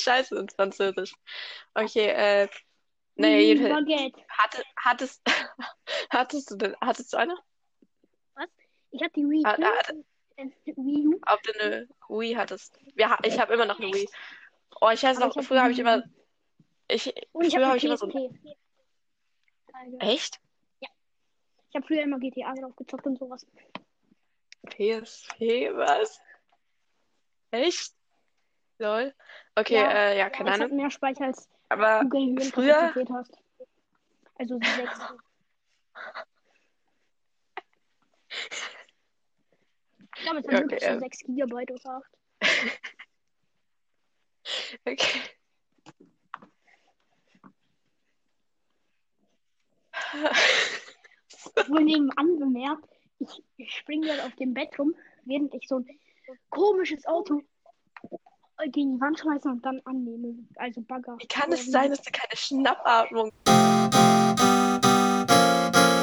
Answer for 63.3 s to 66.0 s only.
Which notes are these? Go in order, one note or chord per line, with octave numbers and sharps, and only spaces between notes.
C3 F3 A3 C4 D#4
C3 F3 A3 C4 D#4
G3 B3 D#4
G3 B3 D#4
F3 A#3 C#4 F4 A4
F3 A#3 C#4 F4 A4